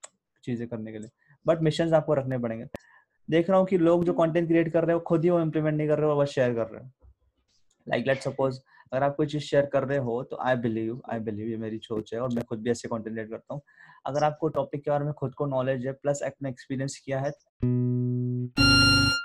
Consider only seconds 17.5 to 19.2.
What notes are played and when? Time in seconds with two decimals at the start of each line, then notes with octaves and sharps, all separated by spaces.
17.63 B2
18.58 G1 B2 C#4 F6